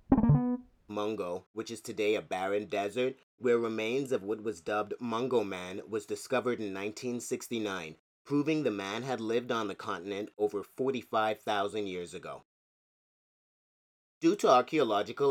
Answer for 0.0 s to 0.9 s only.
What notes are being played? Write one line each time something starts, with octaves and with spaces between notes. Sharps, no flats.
C4
A3
A#3
D3
B3